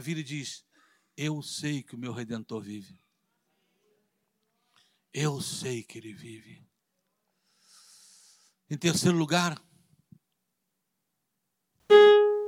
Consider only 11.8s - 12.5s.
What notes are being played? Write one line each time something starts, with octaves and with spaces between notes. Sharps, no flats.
G#4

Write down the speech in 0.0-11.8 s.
vira e diz: Eu sei que o meu redentor vive. Eu sei que ele vive. Em terceiro lugar, o